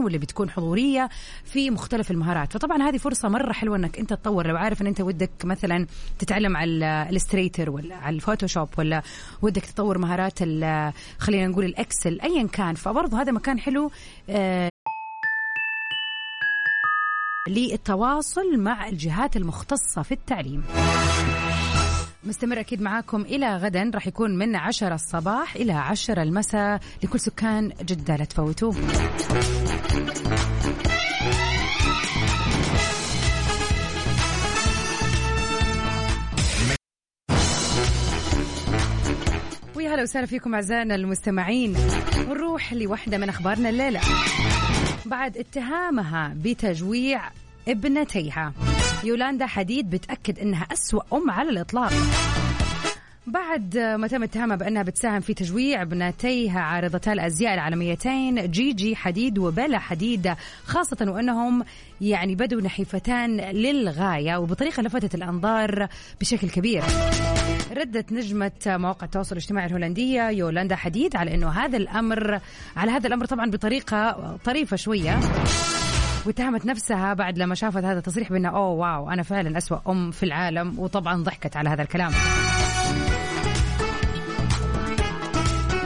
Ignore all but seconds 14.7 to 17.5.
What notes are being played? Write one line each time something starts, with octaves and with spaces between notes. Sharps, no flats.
A5
A6
E7
F#7
G#6
A6
D#6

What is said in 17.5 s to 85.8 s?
للتواصل مع الجهات المختصة في التعليم. مستمر أكيد معاكم إلى غدا. راح يكون من عشرة الصباح إلى عشرة المساء. لكل سكان جدة لا تفوتوه ويا هلا وسهلا فيكم أعزائنا المستمعين. ونروح لوحدة من أخبارنا الليلة. بعد اتهامها بتجويع ابنتيها. يولاندا حديد بتأكد أنها أسوأ أم على الإطلاق بعد ما تم اتهامها بأنها بتساهم في تجويع ابنتيها عارضتا الأزياء العالميتين جيجي حديد وبلا حديد خاصة وأنهم يعني بدوا نحيفتان للغاية وبطريقة لفتت الأنظار بشكل كبير. ردت نجمة مواقع التواصل الاجتماعي الهولندية يولاندا حديد على إنه هذا الأمر على هذا الأمر طبعا بطريقة طريفة شوية واتهمت نفسها بعد لما شافت هذا التصريح بأنه أوه واو أنا فعلا أسوأ أم في العالم وطبعا ضحكت على هذا الكلام.